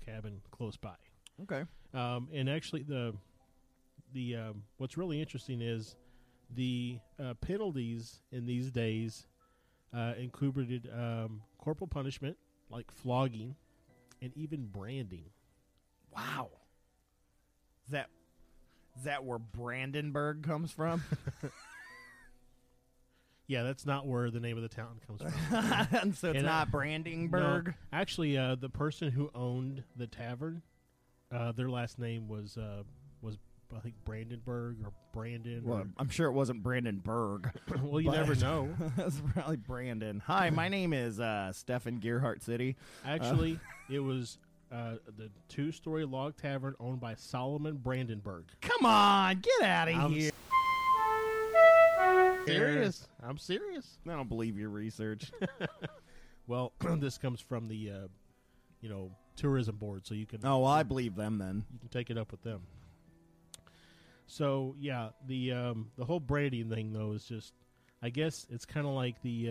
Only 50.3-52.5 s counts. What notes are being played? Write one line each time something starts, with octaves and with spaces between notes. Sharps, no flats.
C6
A4
E5
F#4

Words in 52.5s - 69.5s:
serious. I'm serious. I don't believe your research. Well, this comes from the, uh, you know, tourism board, so you can Oh, well, I believe them then. you can take it up with them. So yeah, the um, the whole branding thing though is just, I guess it's kind of like the.